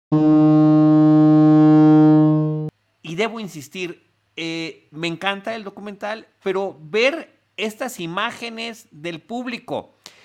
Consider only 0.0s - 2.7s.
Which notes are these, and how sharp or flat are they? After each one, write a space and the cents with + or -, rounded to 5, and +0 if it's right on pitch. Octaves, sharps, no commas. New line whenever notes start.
D#3 -20